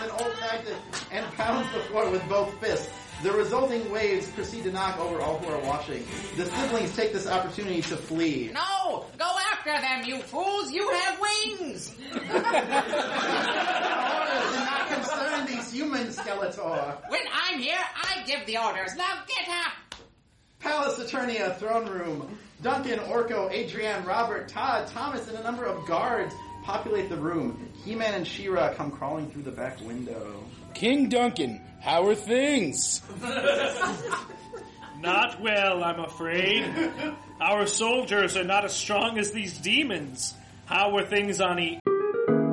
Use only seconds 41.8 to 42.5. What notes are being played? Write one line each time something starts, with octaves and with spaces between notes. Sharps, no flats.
G4
G#4
A#4
D#3 A#3 C#4 E4 G#4 B4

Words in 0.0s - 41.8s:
an old tactic and pounds the floor with both fists. The resulting waves proceed to knock over all who are watching. The siblings take this opportunity to flee. No! Go after them, you fools! You have wings! Orders do not concern these humans, Skeletor. When I'm here, I give the orders. Now get up! Palace Eternia throne room. Duncan, Orko, Adrienne, Robert, Todd, Thomas, and a number of guards populate the room. He-Man and She-Ra come crawling through the back window. King Duncan, how are things? Not well, I'm afraid. Our soldiers are not as strong as these demons. How were things on e-